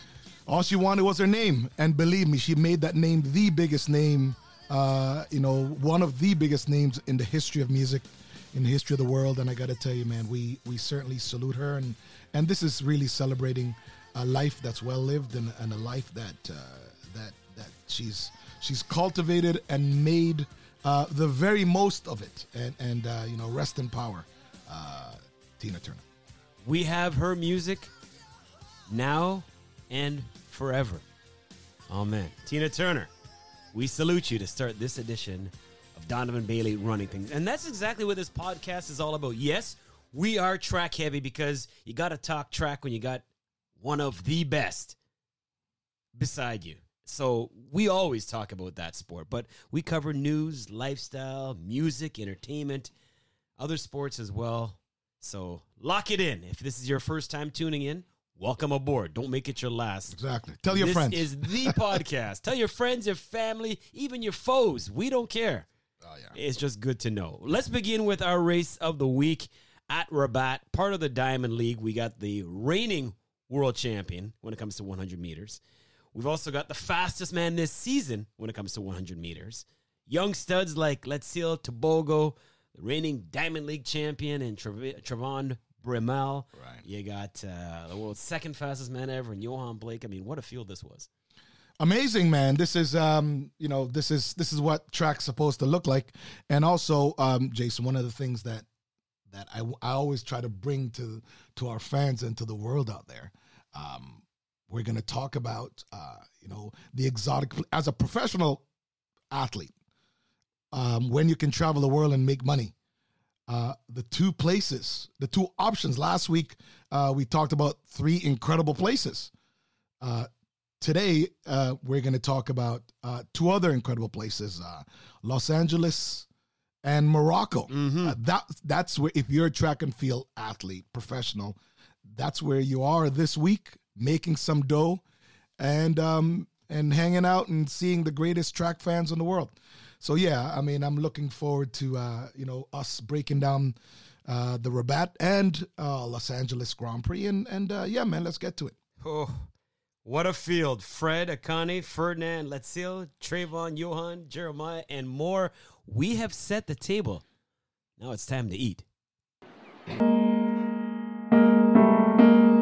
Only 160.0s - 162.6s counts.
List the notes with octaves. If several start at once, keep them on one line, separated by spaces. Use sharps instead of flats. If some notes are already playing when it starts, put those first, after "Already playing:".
Already playing: G#3 A#3
G#3 A#3
G3 A3
G#3 A#3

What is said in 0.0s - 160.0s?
all she wanted was her name. And believe me, she made that name the biggest name. Uh, you know, one of the biggest names in the history of music, in the history of the world. And I got to tell you, man, we we certainly salute her. And and this is really celebrating a life that's well lived and, and a life that uh, that that she's she's cultivated and made uh, the very most of it. And and uh, you know, rest in power, uh, Tina Turner. We have her music now and forever. Amen. Tina Turner, we salute you to start this edition of Donovan Bailey running things. And that's exactly what this podcast is all about. Yes, we are track heavy because you got to talk track when you got one of the best beside you. So we always talk about that sport, but we cover news, lifestyle, music, entertainment, other sports as well. So lock it in. If this is your first time tuning in, welcome aboard. Don't make it your last. Exactly. Tell your this friends. is the podcast. Tell your friends, your family, even your foes. We don't care. oh yeah. It's just good to know. Let's begin with our race of the week at Rabat, part of the Diamond League. We got the reigning world champion when it comes to 100 meters. We've also got the fastest man this season when it comes to 100 meters. Young studs like Letsile Tebogo, the reigning Diamond League champion, and Trayvon Bromell. Right. You got uh, the world's second fastest man ever, and Yohan Blake. I mean, what a field this was. amazing man this is um you know this is this is what track's supposed to look like and also um jason one of the things that that i, I always try to bring to to our fans and to the world out there um we're going to talk about uh you know the exotic as a professional athlete um when you can travel the world and make money uh, the two places, the two options. Last week, uh, we talked about three incredible places. Uh, today, uh, we're going to talk about uh, two other incredible places: uh, Los Angeles and Morocco. Uh, that that's where, if you're a track and field athlete, professional, that's where you are this week, making some dough, and um, and hanging out and seeing the greatest track fans in the world. So yeah, I mean, I'm looking forward to uh, you know us breaking down uh, the Rabat and uh, Los Angeles Grand Prix, and and uh, yeah, man, let's get to it. Oh, what a field. Fred, Akani, Ferdinand, Letsile, Trayvon, Yohan, Jeremiah, and more. We have set the table. Now it's time to eat.